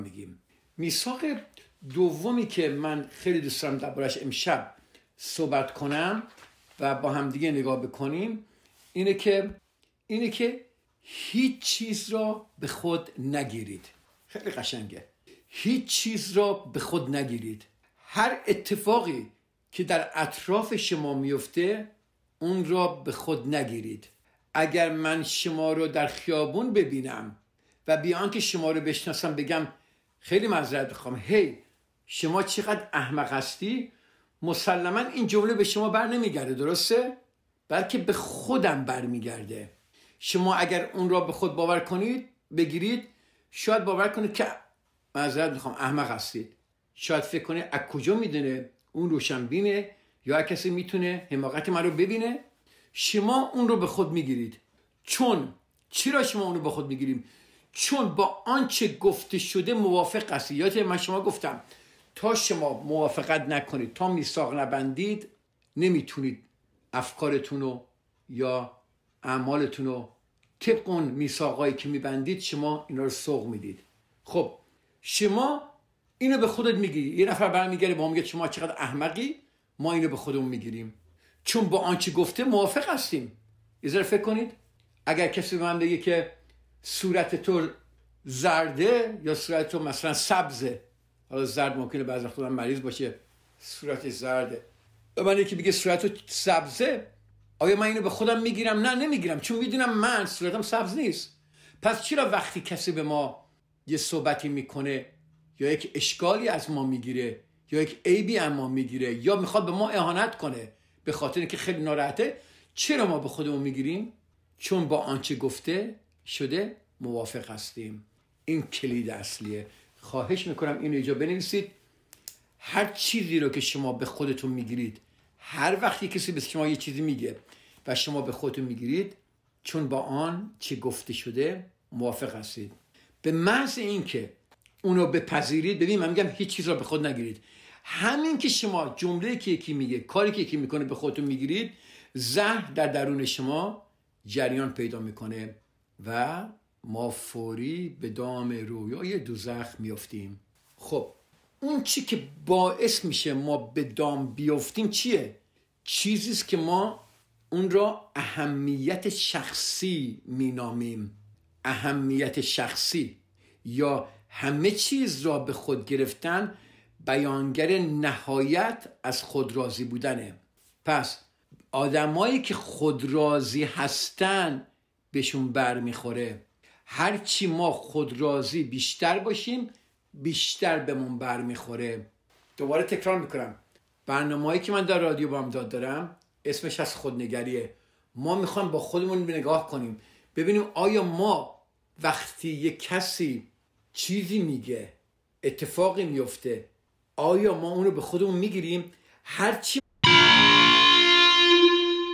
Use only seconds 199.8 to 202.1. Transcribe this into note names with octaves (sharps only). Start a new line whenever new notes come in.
F4 B5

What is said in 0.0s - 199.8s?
میگیم. میثاق دومی که من خیلی دوست دارم دربارش امشب صحبت کنم و با همدیگه نگاه بکنیم اینه که اینه که هیچ چیز را به خود نگیرید. خیلی قشنگه. هیچ چیز را به خود نگیرید. هر اتفاقی که در اطراف شما میفته اون را به خود نگیرید. اگر من شما رو در خیابون ببینم و بیان که شما رو بشناسم بگم خیلی معذرت بخوام هی شما چقدر احمق هستی؟ مسلما این جمله به شما بر نمیگرده درسته؟ بلکه به خودم برمیگرده شما اگر اون را به خود باور کنید بگیرید. شاید باور کنید که معذرت می‌خوام احمق هستید. شاید فکر کنه از کجا می‌دونه اون روشن بینه یا کسی می‌تونه حماقت من رو ببینه. شما اون رو به خود می‌گیرید. چون چرا شما اون رو به خود می‌گیریم چون با آنچه گفته شده موافق هستید یادت من شما گفتم تا شما موافقت نکنید تا میثاق نبندید نمی‌تونید افکارتون رو یا اعمالتون رو طبق اون میثاقایی که میبندید شما اینا رو سوق می‌دید. خب شما اینو به خودت میگی. یه نفر برمیگره با میگه شما چقدر احمقی ما اینو به خودمون می‌گیریم. چون با آنچه گفته موافق هستیم. یه فکر کنید. اگر کسی به من بگه که صورت تو زرده یا صورت تو مثلا سبزه؟ حالا زرد ممکنه بعض وقتا مریض باشه. صورت زرده. و من یکی بگه صورت تو سبزه؟ آیا من اینو به خودم می‌گیرم؟ نه نمی‌گیرم. چون می‌دونم من صورتم سبز نیست. پس چرا وقتی کسی به ما یه صحبتی می‌کنه یا یک اشکالی از ما می‌گیره یا یک عیبی از ما می‌گیره یا می‌خواد به ما اهانت کنه به خاطر اینکه خیلی ناراحته چرا ما به خودمون می‌گیریم؟ چون با آنچه گفته شده موافق هستیم. این کلید اصلیه. خواهش می‌کنم اینو اینجا بنویسید. هر چیزی رو که شما به خودتون می‌گیرید هر وقتی کسی به شما یه چیزی میگه و شما به خودتون می‌گیرید چون با آن چه گفته شده موافق هستید. به محض اینکه اونو بپذیرید ببین من میگم هیچ چیز رو به خود نگیرید. همین که شما جمله که یکی میگه کاری که یکی می‌کنه به خودتون می‌گیرید زهر در درون شما جریان پیدا می‌کنه. و ما فوری به دام رویای دوزخ میافتیم. خب اون چی که باعث میشه ما به دام بیافتیم چیه؟ چیزیست که ما اون را اهمیت شخصی مینامیم. اهمیت شخصی. یا همه چیز را به خود گرفتن بیانگر نهایت از خود راضی بودنه. پس آدمایی که خودراضی هستن بهشون بر می‌خوره هرچی ما خودراضی بیشتر باشیم بیشتر بهمون بر می‌خوره دوباره تکرار می‌کنم. برنامه‌ای که من در رادیو بامداد دارم اسمش از خودنگریه. ما می‌خوایم با خودمون نگاه کنیم. ببینیم آیا ما وقتی یک کسی چیزی میگه اتفاقی میفته آیا ما اونو به خودمون می‌گیریم؟ هرچی